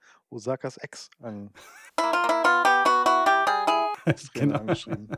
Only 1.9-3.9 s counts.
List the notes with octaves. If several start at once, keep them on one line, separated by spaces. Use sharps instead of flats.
E4
A#3
F4
A#3
E4
B3 F4
B3 G4
B3 F#4
E4 F#4
G3 G4
G3 G#4
E4 G#4